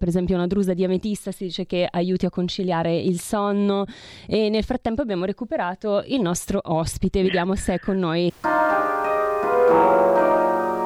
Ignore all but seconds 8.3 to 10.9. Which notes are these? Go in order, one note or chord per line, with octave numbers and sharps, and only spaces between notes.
D4 D#4 F4
D4 G4 G#4
D#5
B3 F4 B4
A#2 E3 F#3
D#4 D5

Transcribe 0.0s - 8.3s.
per esempio una drusa di ametista, si dice che aiuti a conciliare il sonno e nel frattempo abbiamo recuperato il nostro ospite, vediamo se è con noi.